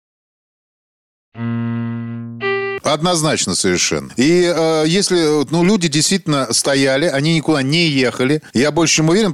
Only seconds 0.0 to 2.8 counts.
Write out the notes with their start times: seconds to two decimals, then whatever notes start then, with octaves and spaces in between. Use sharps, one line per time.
1.35 A#2
2.41 G4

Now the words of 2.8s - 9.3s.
Однозначно совершенно. И э, если ну, люди действительно стояли, они никуда не ехали, я больше чем уверен,